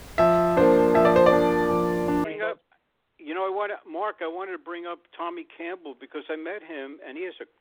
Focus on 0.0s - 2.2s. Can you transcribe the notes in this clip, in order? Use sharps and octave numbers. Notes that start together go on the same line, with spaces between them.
F3 E5
A#3 D4 C5
F3 E5
D5
C5
D5
A#3 D4
F3
D4